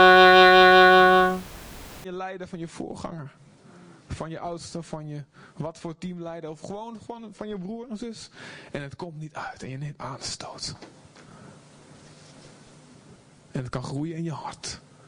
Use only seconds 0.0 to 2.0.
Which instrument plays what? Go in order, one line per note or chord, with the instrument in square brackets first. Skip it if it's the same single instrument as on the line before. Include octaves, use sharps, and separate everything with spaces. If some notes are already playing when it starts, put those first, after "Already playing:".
Already playing: [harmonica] F#3